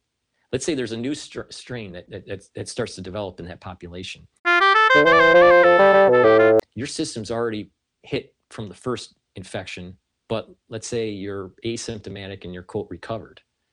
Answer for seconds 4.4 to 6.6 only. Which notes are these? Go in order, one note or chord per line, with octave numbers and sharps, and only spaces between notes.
F4
G4
A4
C5
D3
E3 C5
D5
C5
F3 C5
D5
C5
F3 A4
G3
G3
B2 A4
A2 G4
F4